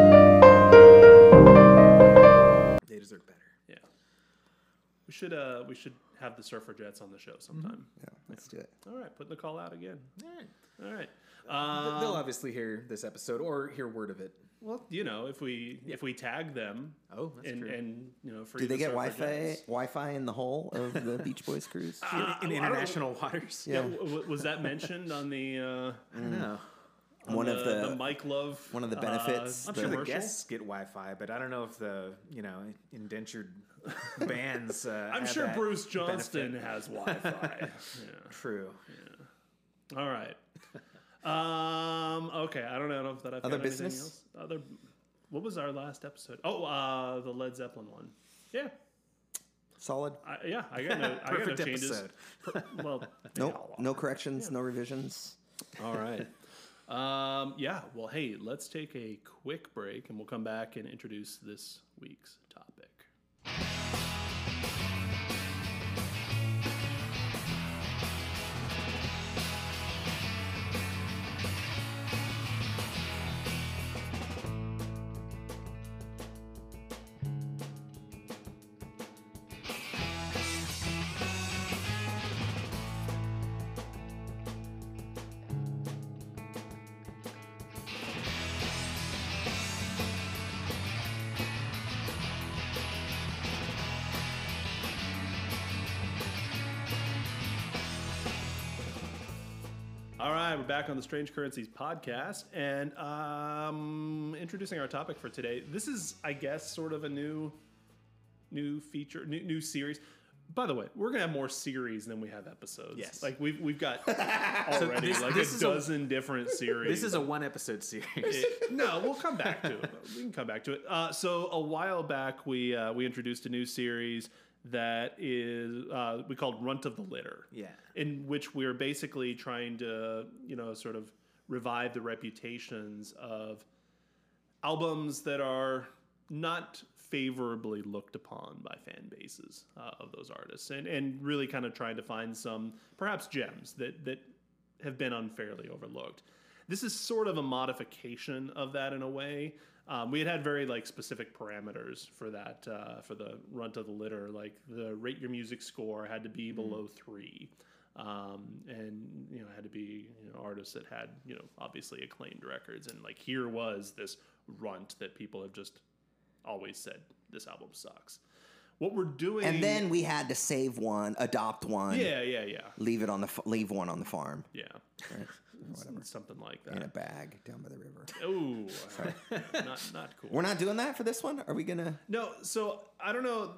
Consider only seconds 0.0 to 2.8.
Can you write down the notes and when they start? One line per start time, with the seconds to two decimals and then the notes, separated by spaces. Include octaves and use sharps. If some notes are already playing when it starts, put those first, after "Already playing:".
Already playing: G2 F3 D#5 F5
0.12 D5
0.42 C5
0.72 A#4
1.02 A#4
1.32 C2 C3 D#3 C5
1.46 C5
1.55 D5
1.77 D#5
2.00 C5
2.16 C5
2.23 D5